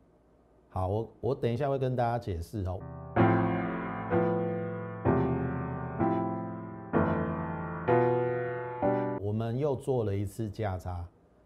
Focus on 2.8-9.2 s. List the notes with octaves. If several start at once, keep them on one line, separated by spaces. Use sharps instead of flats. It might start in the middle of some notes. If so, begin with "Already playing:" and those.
Already playing: E2 C3
A1 A2 F3 C4
A2 F3 B3
E1 E2 C3 F3 A3
A2 F3 C4 E4 G4
G1 F2 E3 A3
B2 B3 F4
B2 G3 D4 G4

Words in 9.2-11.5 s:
我们又做了一次价差，